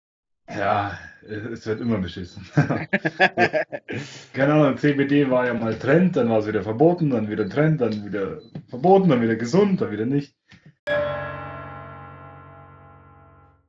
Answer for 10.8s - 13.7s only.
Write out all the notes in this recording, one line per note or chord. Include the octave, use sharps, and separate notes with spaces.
F#1 D2 D5 G#6